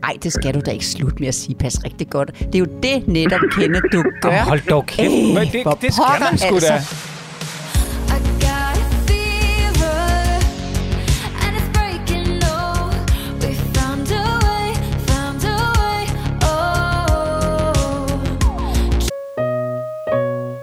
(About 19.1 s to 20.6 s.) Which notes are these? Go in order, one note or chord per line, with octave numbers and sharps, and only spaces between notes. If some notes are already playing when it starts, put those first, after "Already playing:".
Already playing: C#5
B2 D#5
D#5
B2 C#5